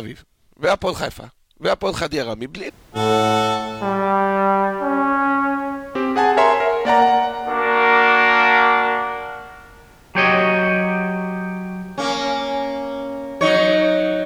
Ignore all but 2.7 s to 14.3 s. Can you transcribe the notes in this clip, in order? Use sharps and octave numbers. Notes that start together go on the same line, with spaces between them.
A2 F#4 A4
G3
C#4
C4 G4
G#4 F#5 G#5 A5
A#4 C#5 E5 G#5 A#5 C6
A#4
A#3 D5 F#5 A#5
F#5
A#3 D4 F#4 A#4
F#3 G4 C#5 D#5
A#3 C#4
F#3 D#4 C#5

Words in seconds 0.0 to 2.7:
אביב, והפועל חיפה, והפועל חדרה, מבלי